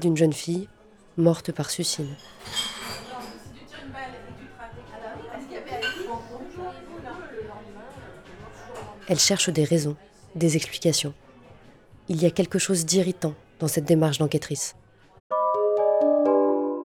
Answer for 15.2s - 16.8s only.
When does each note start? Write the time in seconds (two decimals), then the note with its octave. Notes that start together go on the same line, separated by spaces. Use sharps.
15.31 C5 D#5 B5 D6
15.54 G#4 D#5
15.77 D5 D#5 G#5
16.01 D4 D5
16.25 G4 B4 D5 G#5 C6
16.48 F4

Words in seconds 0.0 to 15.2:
d'une jeune fille morte par suicide. Elle cherche des raisons, des explications. Il y a quelque chose d'irritant dans cette démarche d'enquêtrice.